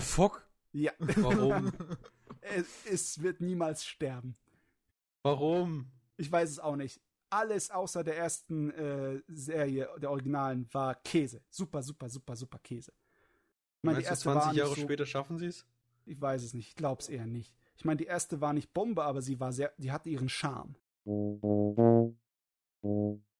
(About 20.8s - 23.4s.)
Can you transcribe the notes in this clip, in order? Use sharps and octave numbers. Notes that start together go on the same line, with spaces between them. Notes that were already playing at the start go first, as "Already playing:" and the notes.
G#2
G#2
A#2
G#2